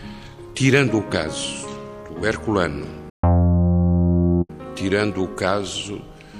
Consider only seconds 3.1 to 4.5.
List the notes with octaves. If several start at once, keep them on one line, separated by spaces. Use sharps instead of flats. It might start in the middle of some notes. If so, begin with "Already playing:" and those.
F2